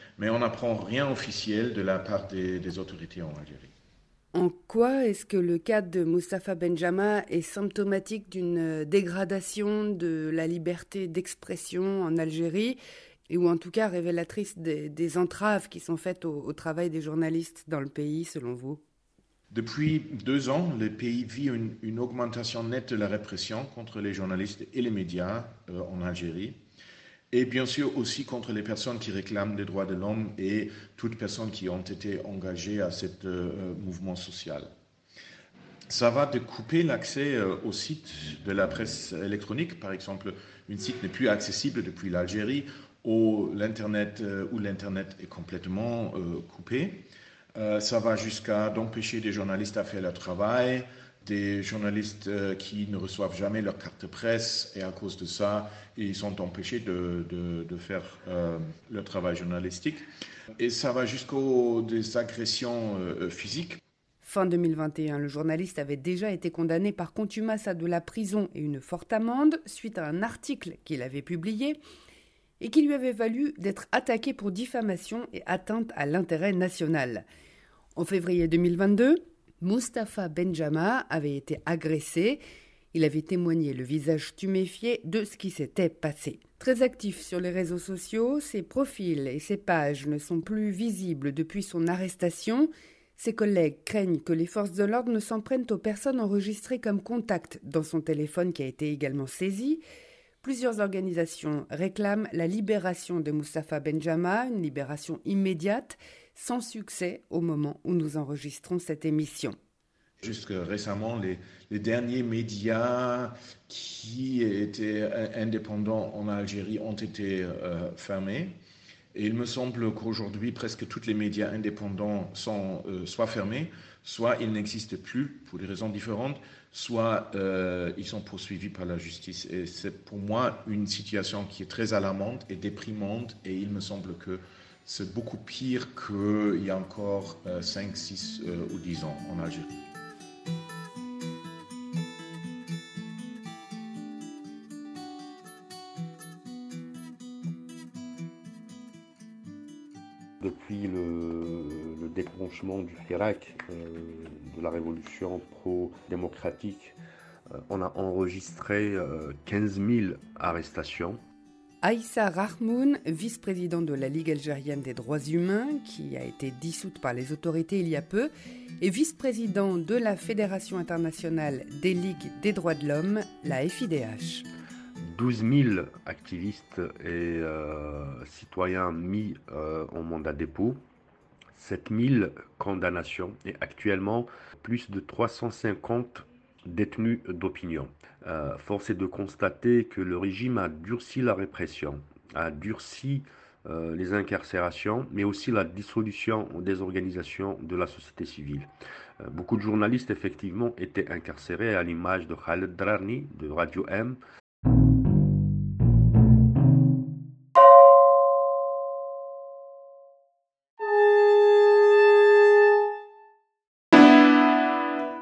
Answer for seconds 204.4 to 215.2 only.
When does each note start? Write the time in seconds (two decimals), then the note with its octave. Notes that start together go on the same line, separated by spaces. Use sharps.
204.65 A#1 D#3 C4
205.05 G1 G2
205.80 A#1 E3
206.13 C2 B2 A3
206.56 C3 D#3
207.55 C#5 F5 C6
210.81 G#4 A5
213.93 B3 D4 E4